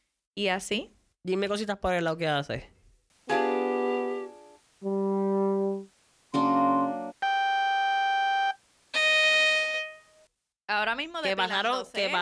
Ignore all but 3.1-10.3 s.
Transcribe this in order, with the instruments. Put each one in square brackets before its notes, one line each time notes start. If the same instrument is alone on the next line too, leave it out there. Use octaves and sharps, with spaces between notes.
[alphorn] B3 [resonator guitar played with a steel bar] D4 F4 G#4 [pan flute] G4
[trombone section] G3
[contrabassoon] C#3 [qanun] F#3 A#3 D4 [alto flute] C6
[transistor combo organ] G5
[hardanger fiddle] D#5